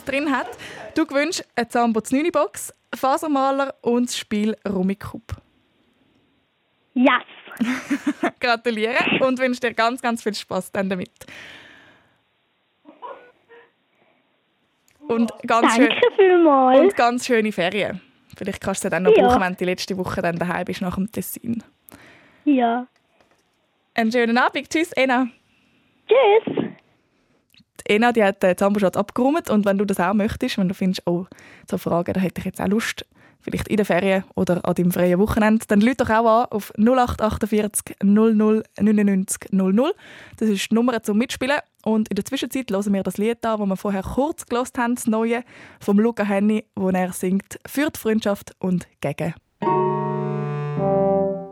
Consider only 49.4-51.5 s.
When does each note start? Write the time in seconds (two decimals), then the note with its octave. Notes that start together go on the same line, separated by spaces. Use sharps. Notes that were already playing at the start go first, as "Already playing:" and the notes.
49.62 D3 G#3 F#4 A#5
50.77 F2 G3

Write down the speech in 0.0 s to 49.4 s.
drin hat. Du gewünschst eine Zambo 9 Box, Fasermaler und das Spiel Rummikub. Yes! Gratuliere und wünsche dir ganz, ganz viel Spaß dann damit. Und ganz, schön, Danke vielmals. und ganz schöne Ferien. Vielleicht kannst du sie dann noch Ja. brauchen, wenn du die letzte Woche dann daheim bist nach dem Tessin. Ja. Einen schönen Abend. Tschüss, Ena. Tschüss! Die Ena die hat den Zamboschatz abgeräumt und wenn du das auch möchtest, wenn du findest, oh, so Fragen, da hätte ich jetzt auch Lust, vielleicht in der Ferien oder an deinem freien Wochenende, dann lüt doch auch an auf 0848 00 99 00. Das ist die Nummer zum Mitspielen. Und in der Zwischenzeit hören wir das Lied an, das wir vorher kurz gelost haben, das neue vom Luca Henny, wo er singt für die Freundschaft und gegen